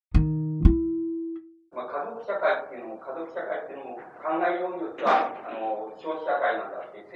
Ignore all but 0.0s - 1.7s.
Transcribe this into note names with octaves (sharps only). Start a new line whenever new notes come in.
D#3
E4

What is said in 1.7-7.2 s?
まあ、家族社会っていうのも、家族社会っていうのも考えようによっては、あの、消費社会なんだって、